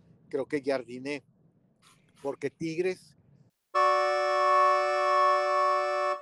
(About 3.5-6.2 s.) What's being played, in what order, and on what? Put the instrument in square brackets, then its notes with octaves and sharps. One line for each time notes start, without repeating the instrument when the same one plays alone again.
[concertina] F#4 D5 C#6 E6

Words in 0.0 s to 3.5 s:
creo que Jardiné, porque Tigres